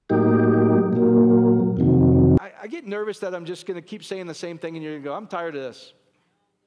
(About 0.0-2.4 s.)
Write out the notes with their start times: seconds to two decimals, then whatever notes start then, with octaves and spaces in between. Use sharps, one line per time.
0.10 A2 F#3 A#3 D#4 G4
0.93 A#2 F#3 A#3
1.77 F2 C3 D#3 F#3